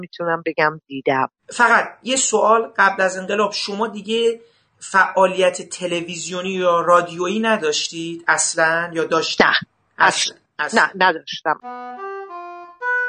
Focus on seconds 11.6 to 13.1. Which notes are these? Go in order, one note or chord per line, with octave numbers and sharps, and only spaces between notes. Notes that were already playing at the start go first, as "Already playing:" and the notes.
B3
G4
F4
B4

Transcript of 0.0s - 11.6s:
می‌تونم بگم دیدم. فقط یه سوال قبل از انقلاب. شما دیگه فعالیت تلویزیونی یا رادیویی نداشتید؟ اصلا یا داشتید؟ نه. اصلا. نه نداشتم.